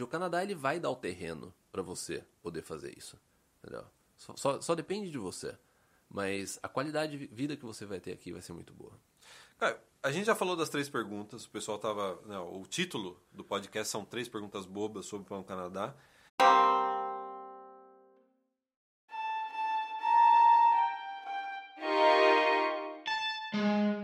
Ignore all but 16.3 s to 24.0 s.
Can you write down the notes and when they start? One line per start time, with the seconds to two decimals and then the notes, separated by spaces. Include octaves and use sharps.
16.40 G3 A#3 C4
19.10 A5
19.52 A5
20.00 A5 A#5
20.75 G5
21.25 G5
21.82 D#4 F4 G4 A#4 D#5 C#6
23.07 A5
23.54 G#3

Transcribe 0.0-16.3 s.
o Canadá ele vai dar o terreno para você poder fazer isso. Entendeu? Só, só, só, depende de você. Mas a qualidade de vida que você vai ter aqui vai ser muito boa. Cara, a gente já falou das três perguntas. O pessoal tava. Não, o título do podcast são três perguntas bobas sobre o Canadá.